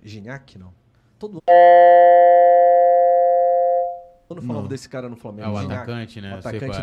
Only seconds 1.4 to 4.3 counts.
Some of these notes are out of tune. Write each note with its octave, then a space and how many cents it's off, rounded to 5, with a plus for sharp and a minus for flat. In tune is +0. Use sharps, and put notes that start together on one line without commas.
C5 +0 F5 +0